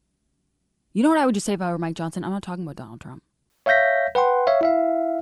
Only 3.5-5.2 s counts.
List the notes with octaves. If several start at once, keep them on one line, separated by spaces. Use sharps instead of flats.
C#5 E5 F5 G6 A#6 B6
B4 F#5 G5 C6
C#5 E5 F5
E4 E5 F5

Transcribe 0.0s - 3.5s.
You know what I would just say if I were Mike Johnson? I'm not talking about Donald Trump.